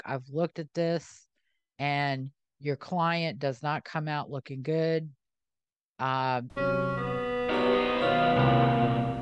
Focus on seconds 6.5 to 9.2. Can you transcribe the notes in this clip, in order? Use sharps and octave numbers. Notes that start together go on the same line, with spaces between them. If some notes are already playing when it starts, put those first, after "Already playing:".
C3 F#3 C#4
B3
B2 F#3 D#4 G4 D5
C5 D#5
B1 B2 D#3 F4 C#5
C2 A#2 F4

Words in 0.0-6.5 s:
I've looked at this and your client does not come out looking good. Uh,